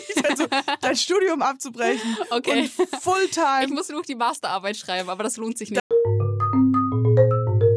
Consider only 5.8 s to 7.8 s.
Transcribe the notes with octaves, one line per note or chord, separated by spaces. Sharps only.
A#4
G#2
C#3
D#6
C4
D#6
A#2
A#2
C5
E6
G#2
A#4